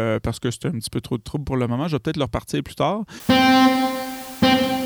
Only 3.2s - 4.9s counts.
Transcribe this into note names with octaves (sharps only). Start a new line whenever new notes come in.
C4
C4